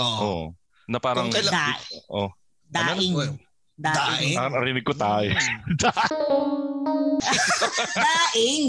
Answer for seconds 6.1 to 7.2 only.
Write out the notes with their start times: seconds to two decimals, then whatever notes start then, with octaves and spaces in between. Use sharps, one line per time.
6.11 D#4
6.20 D4
6.30 C#4
6.40 D4
6.86 D#4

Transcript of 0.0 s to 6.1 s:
Oo. Oo. Na parang, Kung kaila- Da- oh, daing. Ano? Daing. ah, narinig ko tayo.